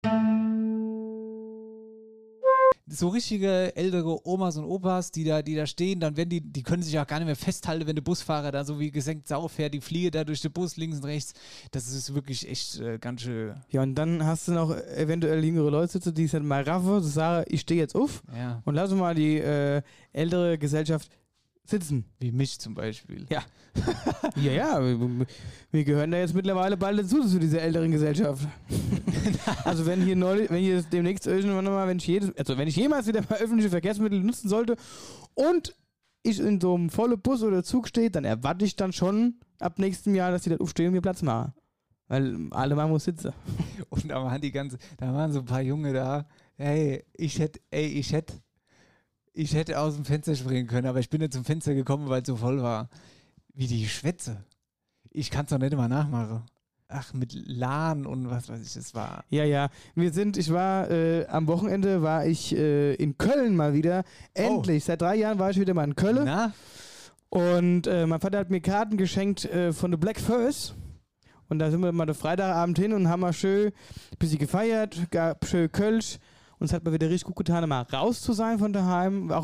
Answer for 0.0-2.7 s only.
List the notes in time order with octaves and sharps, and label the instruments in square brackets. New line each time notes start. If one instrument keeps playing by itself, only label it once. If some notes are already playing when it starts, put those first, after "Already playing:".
[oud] A3
[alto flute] C5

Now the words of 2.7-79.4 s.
So richtige ältere Omas und Opas, die da, die da stehen, dann werden die, die können sich auch gar nicht mehr festhalten, wenn der Busfahrer da so wie gesenkt Sau fährt, die fliege da durch den Bus links und rechts. Das ist wirklich echt äh, ganz schön. Ja, und dann hast du noch eventuell jüngere Leute sitzen, die sind mal raffe, sagen, ich stehe jetzt auf Ja. und lass mal die äh, ältere Gesellschaft sitzen. Wie mich zum Beispiel. Ja. ja, ja, wir, wir gehören da jetzt mittlerweile bald dazu, zu dieser älteren Gesellschaft. also wenn hier neulich, wenn hier demnächst irgendwann mal, wenn ich jedes, also wenn ich jemals wieder mal öffentliche Verkehrsmittel nutzen sollte und ich in so einem vollen Bus oder Zug stehe, dann erwarte ich dann schon ab nächstem Jahr, dass die da aufstehen und mir Platz machen. Weil alle mal muss sitzen. Und da waren die ganze, da waren so ein paar Junge da. Hey, ich hätte, ey, ich hätte, ich hätte aus dem Fenster springen können, aber ich bin nicht zum Fenster gekommen, weil es so voll war. Wie die Schwätze. Ich kann es doch nicht immer nachmachen. Ach, mit Lahn und was weiß ich, es war. Ja, ja. Wir sind, ich war, äh, am Wochenende war ich äh, in Köln mal wieder. Endlich. Seit drei Jahren war ich wieder mal in Köln. Na? Und äh, mein Vater hat mir Karten geschenkt äh, von The Black First. Und da sind wir mal den Freitagabend hin und haben mal schön ein bisschen gefeiert, gab schön Kölsch. Und es hat mir wieder richtig gut getan, mal raus zu sein von daheim, auch